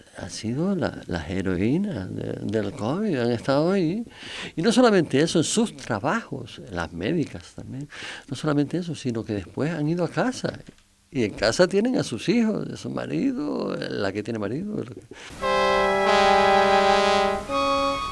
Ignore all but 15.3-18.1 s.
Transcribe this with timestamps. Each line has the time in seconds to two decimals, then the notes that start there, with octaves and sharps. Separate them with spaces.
15.43 G3 C5 E5 G#5
16.06 G#3 G5
17.49 C#4 C#6 D#6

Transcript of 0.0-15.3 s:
han sido las heroínas del COVID, han estado ahí. Y no solamente eso, en sus trabajos, las médicas también, no solamente eso, sino que después han ido a casa. Y en casa tienen a sus hijos, a su marido, la que tiene marido.